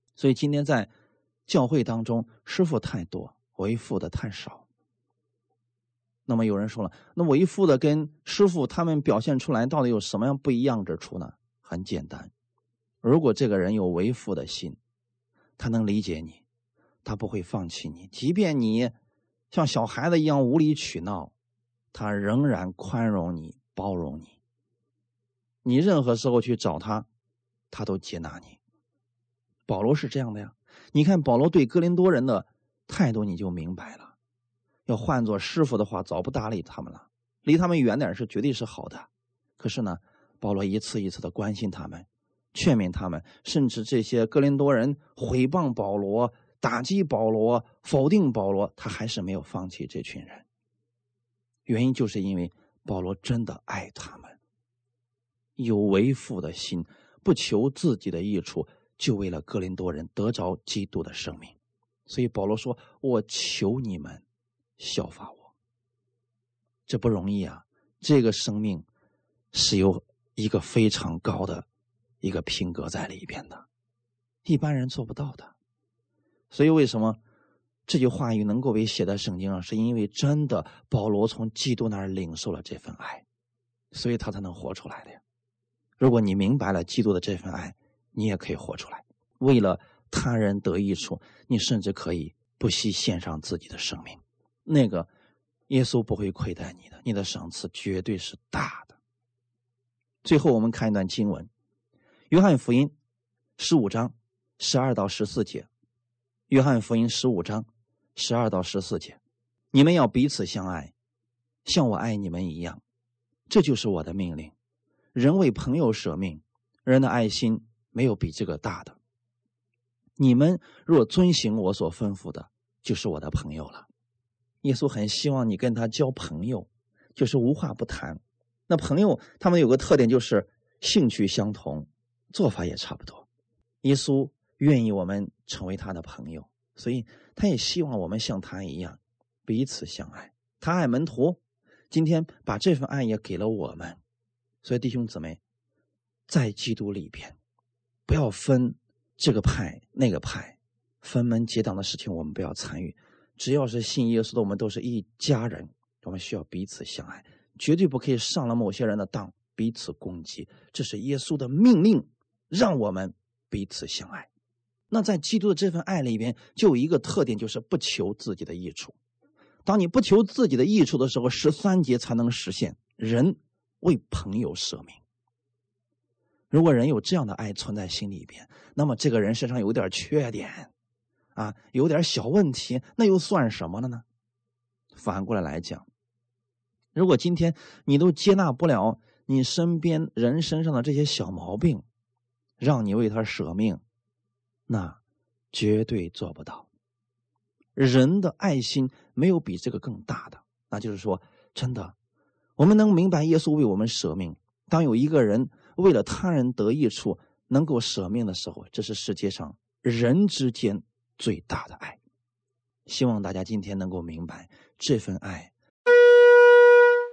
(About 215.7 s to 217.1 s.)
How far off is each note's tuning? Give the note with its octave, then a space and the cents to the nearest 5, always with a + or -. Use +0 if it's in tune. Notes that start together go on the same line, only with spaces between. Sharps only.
B4 -35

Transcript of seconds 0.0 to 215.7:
所以今天在教会当中，师傅太多，为父的太少。那么有人说了，那为父的跟师傅他们表现出来到底有什么样不一样之处呢？很简单，如果这个人有为父的心，他能理解你，他不会放弃你，即便你像小孩子一样无理取闹，他仍然宽容你、包容你。你任何时候去找他，他都接纳你。保罗是这样的呀，你看保罗对哥林多人的态度，你就明白了。要换做师傅的话，早不搭理他们了，离他们远点是绝对是好的。可是呢，保罗一次一次的关心他们，劝勉他们，甚至这些哥林多人毁谤保罗、打击保罗、否定保罗，他还是没有放弃这群人。原因就是因为保罗真的爱他们，有为父的心，不求自己的益处，就为了哥林多人得着基督的生命。所以保罗说：“我求你们。”效法我，这不容易啊！这个生命是有一个非常高的一个品格在里边的，一般人做不到的。所以，为什么这句话语能够被写在圣经上？是因为真的保罗从基督那儿领受了这份爱，所以他才能活出来的呀。如果你明白了基督的这份爱，你也可以活出来。为了他人得益处，你甚至可以不惜献上自己的生命。那个耶稣不会亏待你的，你的赏赐绝对是大的。最后，我们看一段经文，《约翰福音》十五章十二到十四节，《约翰福音》十五章十二到十四节，你们要彼此相爱，像我爱你们一样，这就是我的命令。人为朋友舍命，人的爱心没有比这个大的。你们若遵行我所吩咐的，就是我的朋友了。耶稣很希望你跟他交朋友，就是无话不谈。那朋友他们有个特点，就是兴趣相同，做法也差不多。耶稣愿意我们成为他的朋友，所以他也希望我们像他一样彼此相爱。他爱门徒，今天把这份爱也给了我们。所以弟兄姊妹，在基督里边，不要分这个派那个派，分门结党的事情我们不要参与。只要是信耶稣的，我们都是一家人。我们需要彼此相爱，绝对不可以上了某些人的当，彼此攻击。这是耶稣的命令，让我们彼此相爱。那在基督的这份爱里边，就有一个特点，就是不求自己的益处。当你不求自己的益处的时候，十三节才能实现人为朋友舍命。如果人有这样的爱存在心里边，那么这个人身上有点缺点。啊，有点小问题，那又算什么了呢？反过来来讲，如果今天你都接纳不了你身边人身上的这些小毛病，让你为他舍命，那绝对做不到。人的爱心没有比这个更大的。那就是说，真的，我们能明白耶稣为我们舍命。当有一个人为了他人得益处能够舍命的时候，这是世界上人之间。最大的爱，希望大家今天能够明白，这份爱